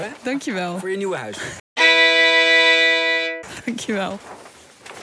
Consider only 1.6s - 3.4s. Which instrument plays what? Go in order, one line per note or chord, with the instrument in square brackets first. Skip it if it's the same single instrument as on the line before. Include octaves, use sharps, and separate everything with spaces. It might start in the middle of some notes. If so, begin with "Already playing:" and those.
[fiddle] E4 B4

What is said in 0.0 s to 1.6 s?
Hè? Dankjewel. Voor je nieuwe huis.